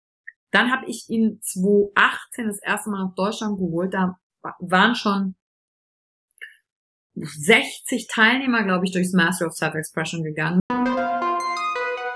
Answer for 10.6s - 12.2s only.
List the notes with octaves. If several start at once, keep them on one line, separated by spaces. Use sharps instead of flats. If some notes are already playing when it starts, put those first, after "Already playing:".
B3
C5
F5
F4
C7
D#6
B4
F#5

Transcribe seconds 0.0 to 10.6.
Dann habe ich ihn 2018 das erste Mal nach Deutschland geholt. Da waren schon 60 Teilnehmer, glaube ich, durchs Master of Self-Expression gegangen.